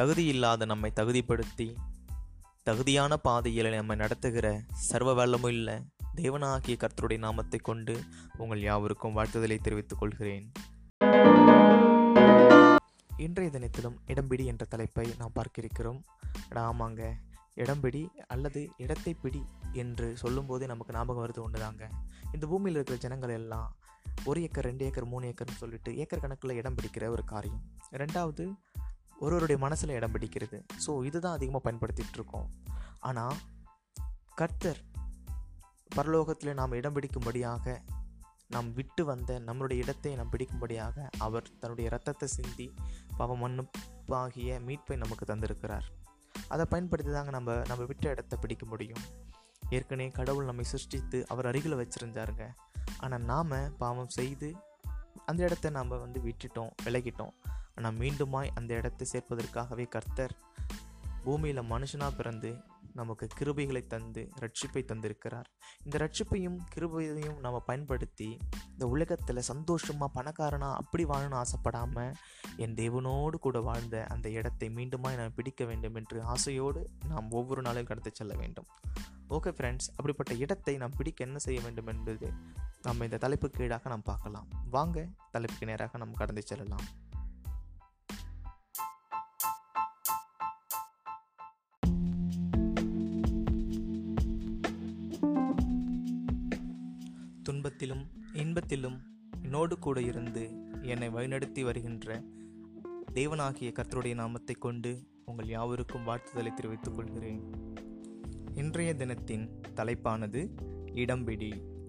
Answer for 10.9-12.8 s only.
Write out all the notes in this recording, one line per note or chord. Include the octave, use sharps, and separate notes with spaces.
G#3 B3
G#3 B3
A#2 F3 A#3 D4
A#3 D4
G#3 B3
G#3
A#3
B2 G#3 B3
B3 D#4
B3 D#4
D4 F4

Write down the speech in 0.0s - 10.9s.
தகுதியில்லாத நம்மை தகுதிப்படுத்தி தகுதியான பாதையில் நம்மை நடத்துகிற சர்வ வல்லமுள்ள தேவனாகிய கர்த்தருடைய நாமத்தை கொண்டு உங்கள் யாவருக்கும் வாழ்த்துதலை தெரிவித்துக் கொள்கிறேன்.